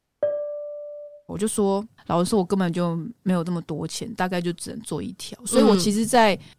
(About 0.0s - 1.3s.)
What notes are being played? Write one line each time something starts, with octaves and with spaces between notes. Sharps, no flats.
D5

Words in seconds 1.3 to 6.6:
我就说，老实说，我根本就没有这么多钱，大概就只能做一条。所以我其实，在